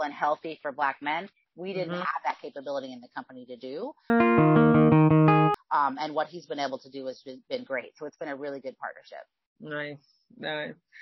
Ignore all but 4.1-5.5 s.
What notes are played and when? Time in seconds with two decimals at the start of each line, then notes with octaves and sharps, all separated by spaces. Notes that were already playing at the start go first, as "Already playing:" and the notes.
Already playing: A#3
4.20 F4
4.38 D#3
4.56 A#3
4.74 D#3
4.92 D#3
5.11 D#3
5.28 G#4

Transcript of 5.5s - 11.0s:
Um, and what he's been able to do has been, been great. So it's been a really good partnership. Nice. Nice.